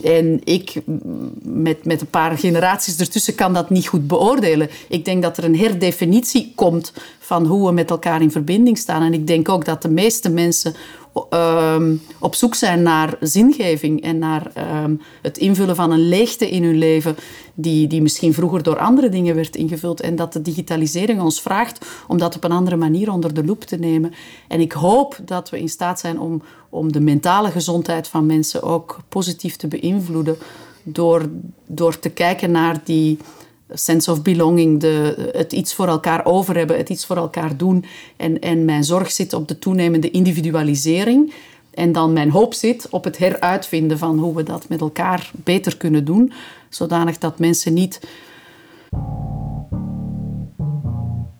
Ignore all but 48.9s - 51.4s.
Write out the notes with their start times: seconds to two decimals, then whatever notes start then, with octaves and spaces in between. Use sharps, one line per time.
48.92 D1 A1 C#3 C#4
49.71 D1 A2 F#3 D4
50.59 D3 E3
50.84 F2 A#2 C#3